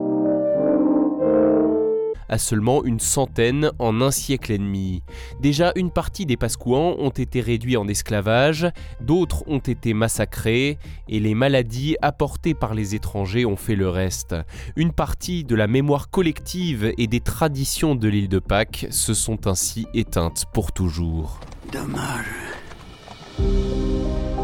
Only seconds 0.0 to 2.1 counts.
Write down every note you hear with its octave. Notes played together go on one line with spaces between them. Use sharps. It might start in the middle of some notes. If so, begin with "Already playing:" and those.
Already playing: C3 G3 A#3 D#4
D5
D2 D3 G3 C4 D#4
D#2 D#3 A3 C5
A4